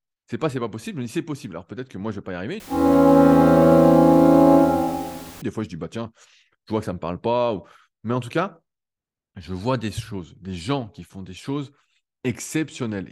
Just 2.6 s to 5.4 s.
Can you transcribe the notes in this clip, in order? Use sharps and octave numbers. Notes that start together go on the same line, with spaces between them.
E2 E3 C4 C#4